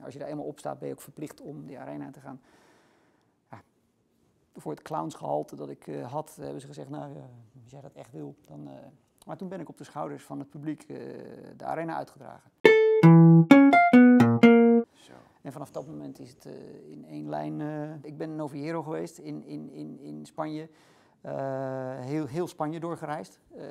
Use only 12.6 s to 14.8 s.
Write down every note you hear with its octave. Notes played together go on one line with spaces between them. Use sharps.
A4
E3
C#4
F5
B3
A#2
A#3